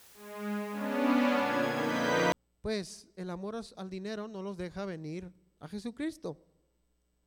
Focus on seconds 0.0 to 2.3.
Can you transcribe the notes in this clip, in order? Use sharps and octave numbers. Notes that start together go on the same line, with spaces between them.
G#3
B3 C#4 D4
A#2 D3 G#6
F2 A#3 D#4 B4 G6 B6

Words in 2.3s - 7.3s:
pues el amor al dinero no los deja venir a Jesucristo.